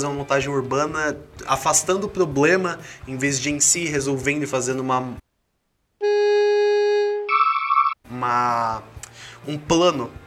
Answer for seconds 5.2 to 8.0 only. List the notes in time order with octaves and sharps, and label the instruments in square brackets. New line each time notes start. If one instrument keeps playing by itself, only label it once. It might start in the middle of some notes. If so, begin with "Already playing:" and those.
[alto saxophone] G#4
[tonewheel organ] C#6 D6 E6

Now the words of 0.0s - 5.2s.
uma montagem urbana afastando o problema, em vez de em si resolvendo e fazendo uma,